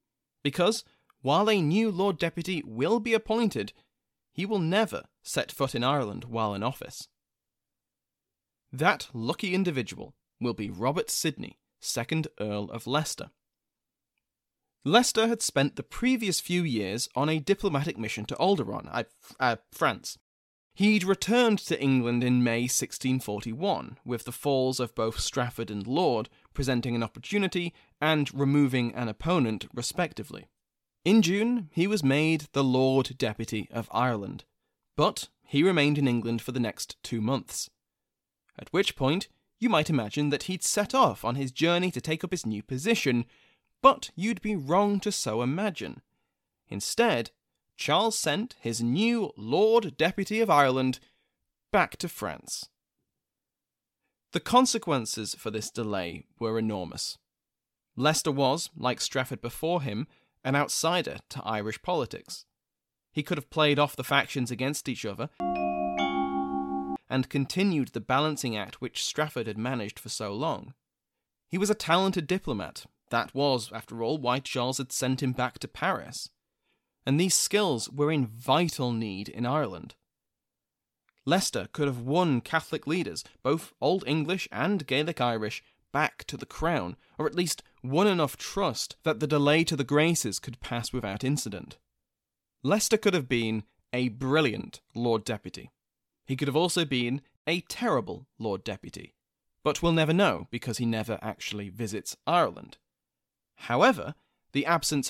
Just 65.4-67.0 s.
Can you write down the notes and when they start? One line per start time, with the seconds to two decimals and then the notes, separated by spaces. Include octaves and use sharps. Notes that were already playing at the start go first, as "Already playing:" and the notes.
Already playing: G3 C#4 F4 F5
65.55 D#5
65.98 G#3 C#4 F4 G5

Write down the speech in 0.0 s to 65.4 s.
Because, while a new Lord Deputy will be appointed, he will never set foot in Ireland while in office. That lucky individual will be Robert Sidney, 2nd Earl of Leicester. Leicester had spent the previous few years on a diplomatic mission to Alderaan, uh, France. He'd returned to England in May 1641, with the falls of both Strafford and Laud presenting an opportunity and removing an opponent, respectively. In June, he was made the Lord Deputy of Ireland, but he remained in England for the next two months. At which point, you might imagine that he'd set off on his journey to take up his new position, but you'd be wrong to so imagine. Instead, Charles sent his new Lord Deputy of Ireland back to France. The consequences for this delay were enormous. Leicester was, like Strafford before him, an outsider to Irish politics. He could have played off the factions against each other